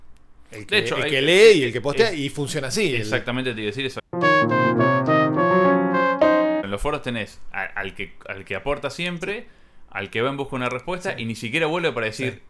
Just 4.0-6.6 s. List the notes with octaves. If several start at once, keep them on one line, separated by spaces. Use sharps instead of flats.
F3
D#3 C#5
A#2
C3 C5
A#2
A#2
C3 C#5
D#3 D#5
F3 C#5
F#3
C#4
C5
D#4 C5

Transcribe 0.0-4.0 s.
El De que, hecho, el hay- que lee y el que postea es- y funciona así. Exactamente te iba a decir eso.